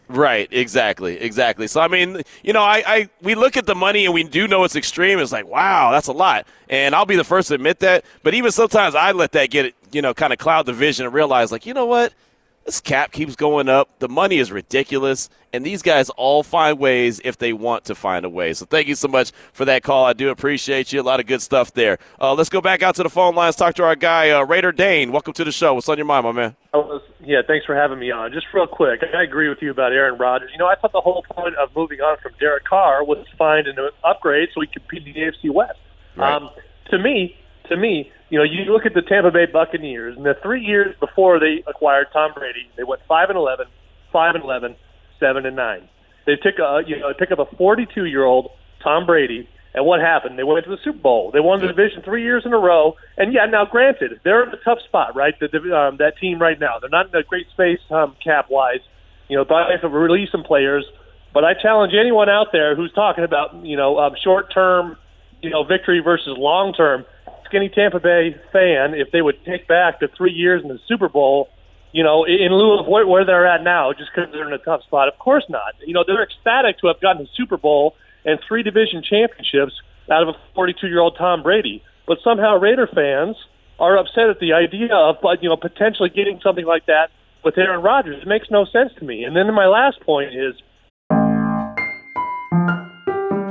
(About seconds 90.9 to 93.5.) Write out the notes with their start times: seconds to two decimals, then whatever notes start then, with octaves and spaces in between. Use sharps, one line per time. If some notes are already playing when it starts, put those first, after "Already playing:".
91.10 A1
91.77 C7
92.16 B5
92.52 F3
92.68 F6
93.07 G4
93.31 G3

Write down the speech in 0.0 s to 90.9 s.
Right, exactly, exactly. So I mean, you know, I, I we look at the money and we do know it's extreme. It's like, wow, that's a lot, and I'll be the first to admit that. But even sometimes I let that get you know, kind of cloud the vision and realize, like, you know what, this cap keeps going up. The money is ridiculous, and these guys all find ways if they want to find a way. So thank you so much for that call. I do appreciate you. A lot of good stuff there. Uh, let's go back out to the phone lines. Talk to our guy uh, Raider Dane. Welcome to the show. What's on your mind, my man? Yeah, thanks for having me on. Just real quick, I agree with you about Aaron Rodgers. You know, I thought the whole point of moving on from Derek Carr was to find an upgrade so he could compete in the AFC West. Right. Um, to me, to me, you know, you look at the Tampa Bay Buccaneers, and the three years before they acquired Tom Brady, they went five and eleven, five and eleven, seven and nine. They took a, you know, they pick up a 42 year old Tom Brady, and what happened? They went to the Super Bowl. They won the division three years in a row. And yeah, now granted, they're in a tough spot, right? The, um, that team right now, they're not in a great space um, cap wise. You know, they have to release some players. But I challenge anyone out there who's talking about, you know, um, short term, you know, victory versus long term. Skinny Tampa Bay fan, if they would take back the three years in the Super Bowl, you know, in lieu of where, where they're at now, just because they're in a tough spot. Of course not. You know, they're ecstatic to have gotten the Super Bowl and three division championships out of a 42 year old Tom Brady. But somehow Raider fans are upset at the idea of, but, you know, potentially getting something like that with Aaron Rodgers. It makes no sense to me. And then my last point is,